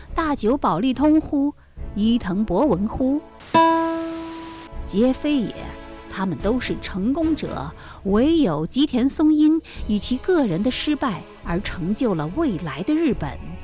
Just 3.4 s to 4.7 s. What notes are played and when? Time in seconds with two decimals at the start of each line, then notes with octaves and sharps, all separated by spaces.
3.54 E4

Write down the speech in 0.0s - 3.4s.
大久保利通乎？伊藤博文乎？